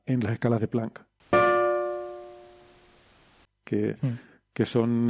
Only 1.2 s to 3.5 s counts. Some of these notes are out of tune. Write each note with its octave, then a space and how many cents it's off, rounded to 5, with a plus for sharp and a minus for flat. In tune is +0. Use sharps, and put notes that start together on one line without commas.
F4 +40 D5 +5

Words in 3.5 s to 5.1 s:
que mm que son